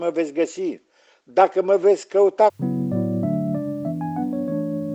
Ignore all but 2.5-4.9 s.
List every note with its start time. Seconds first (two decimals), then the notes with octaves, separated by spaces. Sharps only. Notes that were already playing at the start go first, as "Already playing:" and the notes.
2.59 C#3 F#3 B3 E4
2.92 A2 F#3 B3 E4 D5
3.23 D3 F#3 A3 D4 E5
3.55 C#3 G#3 D4 D5
3.85 E3 B3 D4 E5
4.01 G#5
4.16 F#3 B3 D4 F#5
4.33 C#5
4.48 E3 A3 D4 C#5